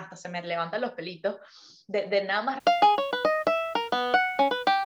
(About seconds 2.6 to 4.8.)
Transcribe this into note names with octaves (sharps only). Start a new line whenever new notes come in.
F5
G#4
C#5
B4
D#5
E5
A#4
B3
F#5
C#4
B4
G4